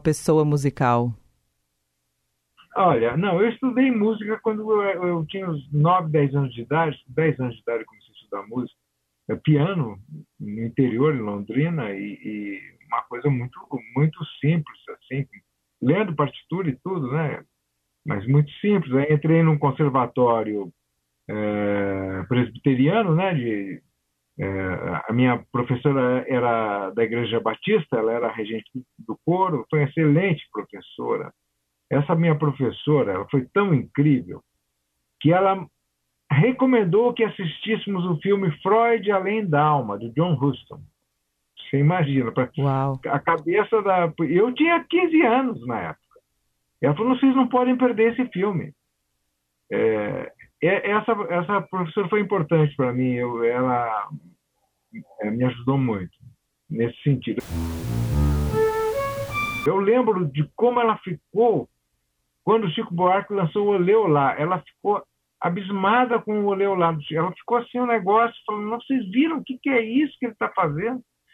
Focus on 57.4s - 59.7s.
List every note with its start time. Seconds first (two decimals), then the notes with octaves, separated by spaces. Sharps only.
57.51 E2
57.83 A#1
58.15 D2
58.52 A4
58.95 C#5
59.31 D6